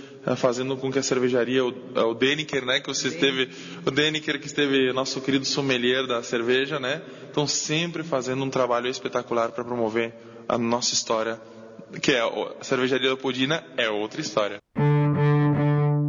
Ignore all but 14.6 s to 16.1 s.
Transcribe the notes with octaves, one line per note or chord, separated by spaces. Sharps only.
D3
D3
D3